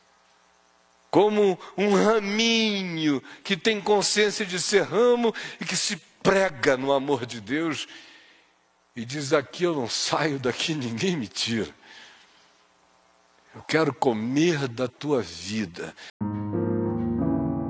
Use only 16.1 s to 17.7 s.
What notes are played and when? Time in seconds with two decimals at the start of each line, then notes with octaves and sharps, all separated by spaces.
16.21 G#2
16.53 F3 A#3
16.85 D#2
17.18 C#3 E3